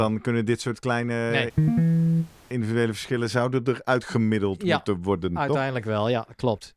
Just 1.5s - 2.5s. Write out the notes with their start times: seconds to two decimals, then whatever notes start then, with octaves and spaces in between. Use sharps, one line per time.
1.58 D#3
1.68 A#3
1.77 E3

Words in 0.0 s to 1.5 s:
dan kunnen dit soort kleine Nee.